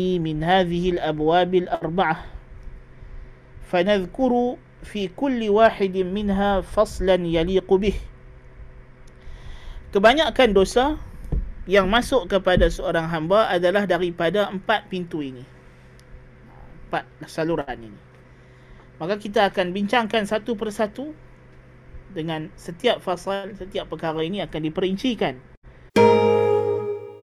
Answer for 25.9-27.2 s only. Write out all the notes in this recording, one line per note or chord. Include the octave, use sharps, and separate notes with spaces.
G#2 G#4 A#4